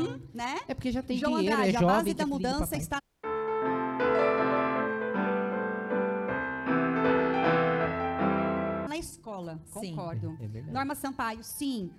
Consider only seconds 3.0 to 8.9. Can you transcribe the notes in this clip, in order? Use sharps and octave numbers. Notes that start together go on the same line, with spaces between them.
D2 A4
A4
C3 F3
D2 B4
E5
D5
C3 F3 E5
D5
E5
A2 C5
B4
G3 B3 D4
B4
A2 C5
G3 B3 D4 B4
C2 C5
C3 E3 B3
A4
C2 B4
G5
C3 E3 B3 F5
F2 E5
G5
E3 G3 C4 E4 F5
E5
F2 E5